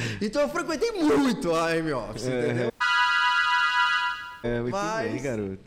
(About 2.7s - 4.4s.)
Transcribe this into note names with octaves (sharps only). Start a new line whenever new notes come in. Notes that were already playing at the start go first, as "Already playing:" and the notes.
B5 D#6 F6 F#6 G#6